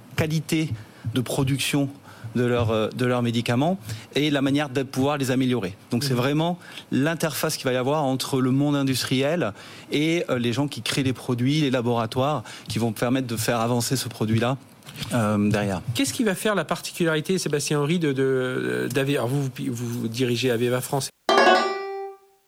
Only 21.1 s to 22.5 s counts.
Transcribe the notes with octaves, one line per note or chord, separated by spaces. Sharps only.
G4
C#5
F#4
G4